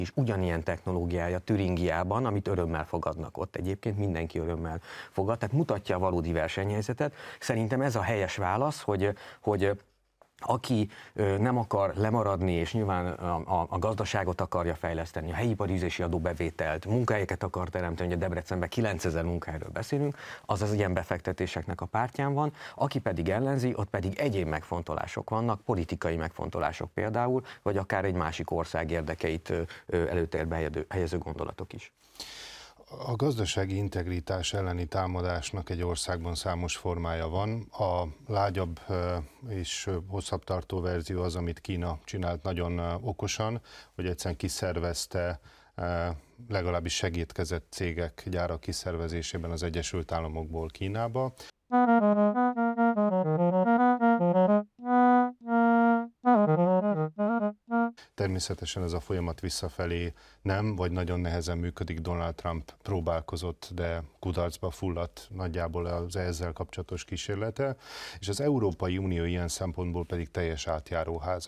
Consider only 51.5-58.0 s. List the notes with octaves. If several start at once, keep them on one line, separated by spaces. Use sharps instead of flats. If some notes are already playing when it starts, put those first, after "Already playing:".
B3
A#3
G#3
G#3
B3
A#3
A#3
G#3
F#3
D#3
F3
F#3
A#3
B3
A#3
F3
F#3
G#3
B3
A#3
B3
G#3
D#3
F3
F#3
G#3
D#3
G#3
A#3
G#3
A#3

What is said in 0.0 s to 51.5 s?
is ugyanilyen technológiája Türingiában, amit örömmel fogadnak ott egyébként, mindenki örömmel örömmel fogad, tehát mutatja a valódi versenyhelyzetet. Szerintem ez a helyes válasz, hogy, hogy aki nem akar lemaradni, és nyilván a, a, a gazdaságot akarja fejleszteni, a helyi iparűzési adóbevételt, munkahelyeket akar teremteni, ugye Debrecenben 9000 munkahelyről beszélünk, az az ilyen befektetéseknek a pártján van, aki pedig ellenzi, ott pedig egyéb megfontolások vannak, politikai megfontolások például, vagy akár egy másik ország érdekeit előtérbe helyező gondolatok is. A gazdasági integritás elleni támadásnak egy országban számos formája van. A lágyabb és hosszabb tartó verzió az, amit Kína csinált nagyon okosan, hogy egyszerűen kiszervezte legalábbis segítkezett cégek gyárak kiszervezésében az Egyesült Államokból Kínába.